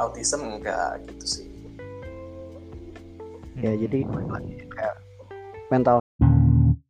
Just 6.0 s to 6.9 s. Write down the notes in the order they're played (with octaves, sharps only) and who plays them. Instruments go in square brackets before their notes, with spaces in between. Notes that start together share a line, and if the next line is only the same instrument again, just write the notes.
[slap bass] D#2 A#2 D3 C#4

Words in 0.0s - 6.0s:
autism enggak gitu sih. Ya jadi mental